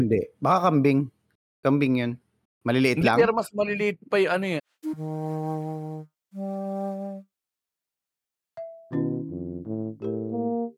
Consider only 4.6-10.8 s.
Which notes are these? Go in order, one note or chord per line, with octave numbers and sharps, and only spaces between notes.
D#4
D#3
G3
E5
B2 D#3 C#4 E4
F2
A2
A2 G4 A4 A#4
A#3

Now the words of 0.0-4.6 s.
Hindi. Baka kambing. Kambing yun. Maliliit Hindi, lang. pero mas maliliit pa yung ano eh.